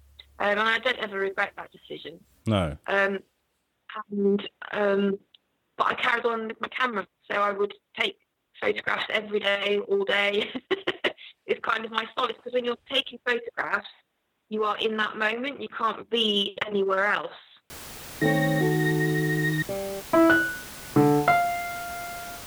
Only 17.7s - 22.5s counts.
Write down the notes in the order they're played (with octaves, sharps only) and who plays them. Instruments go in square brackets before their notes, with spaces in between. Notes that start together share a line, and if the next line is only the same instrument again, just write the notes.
[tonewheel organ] D#3 A#6 [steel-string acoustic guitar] A3 C4 C#5
[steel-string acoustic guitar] F#4 A4
G3
[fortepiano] E4
F#6
D3
F5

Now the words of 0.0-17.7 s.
Um, and I don't ever regret that decision. No. Um, and um, but I carried on with my camera, so I would take photographs every day, all day. it's kind of my solace because when you're taking photographs, you are in that moment. You can't be anywhere else.